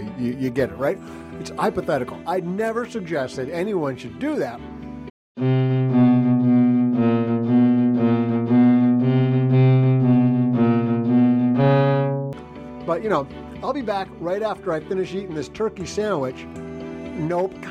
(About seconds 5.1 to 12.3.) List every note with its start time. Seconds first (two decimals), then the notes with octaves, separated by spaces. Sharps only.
5.38 C3
5.90 B2
6.41 B2
6.94 A#2
7.44 B2
7.96 A#2
8.47 B2
9.00 C3
9.50 C3
10.02 B2
10.54 A#2
11.06 B2
11.56 C#3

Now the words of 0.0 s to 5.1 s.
You, you get it, right? It's hypothetical. I'd never suggest that anyone should do that.